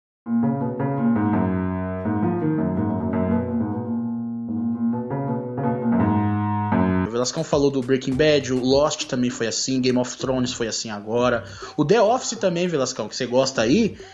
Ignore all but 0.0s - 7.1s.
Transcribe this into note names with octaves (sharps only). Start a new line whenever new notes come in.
A#2
C#3
B2
C#3
A#2
G#2
F#2
G#2
F3
D#3
F#2
G#2
F#2
F#2
F#2
A#2
B2
A#2
G#2
B2
A#2
G#2
A#2
A#2
B2
C#3
B2
C#3
B2
A#2
F#2
G#2
F#2